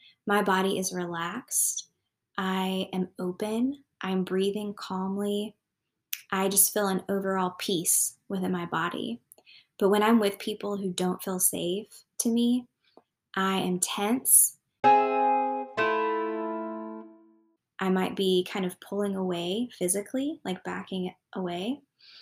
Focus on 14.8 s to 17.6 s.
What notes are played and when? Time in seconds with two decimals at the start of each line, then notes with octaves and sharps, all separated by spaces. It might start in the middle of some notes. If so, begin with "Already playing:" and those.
14.84 C4 G#4 E5
15.77 A3 E4 F4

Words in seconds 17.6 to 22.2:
I might be kind of pulling away physically, like backing away.